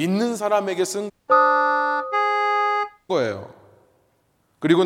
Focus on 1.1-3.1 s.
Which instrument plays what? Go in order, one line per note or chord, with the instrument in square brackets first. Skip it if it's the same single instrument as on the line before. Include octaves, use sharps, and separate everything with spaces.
[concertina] D4 [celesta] C5 D#6
[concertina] G#4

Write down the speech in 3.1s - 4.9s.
거예요. 그리고